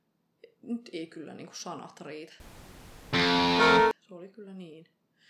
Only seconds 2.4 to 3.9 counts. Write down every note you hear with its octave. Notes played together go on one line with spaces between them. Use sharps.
F2
A3 A#4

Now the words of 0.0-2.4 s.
Nyt ei kyllä niinku sanat riitä.